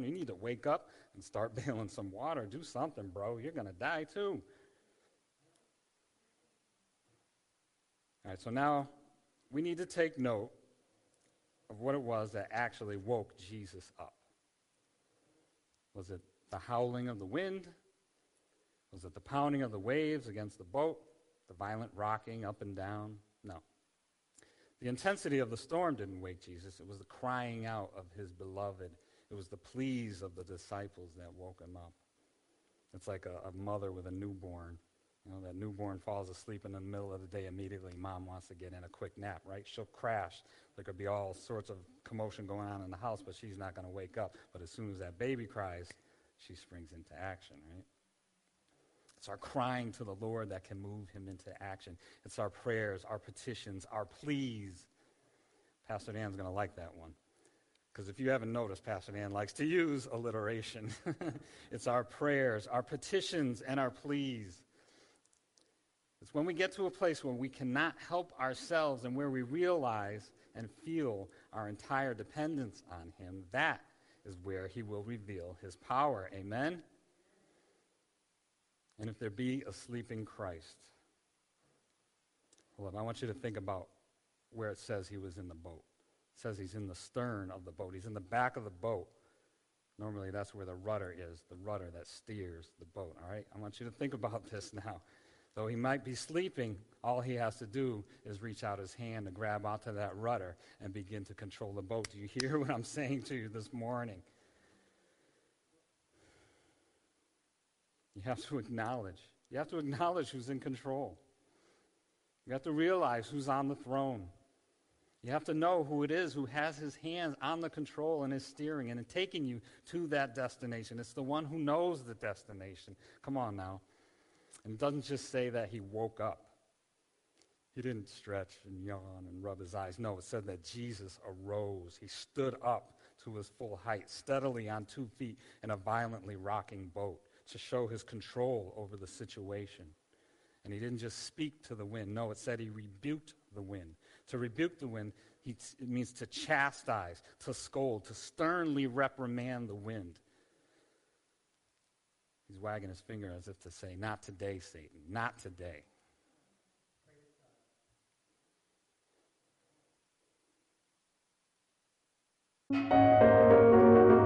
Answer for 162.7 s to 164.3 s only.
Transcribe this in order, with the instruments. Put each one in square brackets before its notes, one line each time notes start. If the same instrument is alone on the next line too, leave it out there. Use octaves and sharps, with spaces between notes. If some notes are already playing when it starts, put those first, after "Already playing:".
Already playing: [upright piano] C#4
[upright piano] C#4 [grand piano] D#5 F#5
[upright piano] A#3 [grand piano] C5 D#5
[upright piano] A#3 [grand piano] A#4 C#5
[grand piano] F#4 A#4
[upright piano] A#3
[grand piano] D#4 F#4
[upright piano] A#3